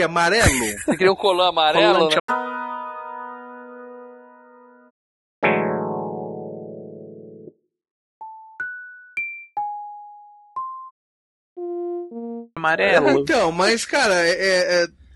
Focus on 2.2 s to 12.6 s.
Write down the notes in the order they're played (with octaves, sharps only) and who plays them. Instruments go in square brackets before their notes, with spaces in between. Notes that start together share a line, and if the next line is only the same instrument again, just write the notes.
[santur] B3 A#4 B4 D#5
[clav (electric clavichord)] A2 D3 E3 F#3 G#3 A3
[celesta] A5
F#6
D7
G#5
C6
[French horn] F4
A#3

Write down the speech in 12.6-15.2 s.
amarelo. Então, mas, cara, é, é,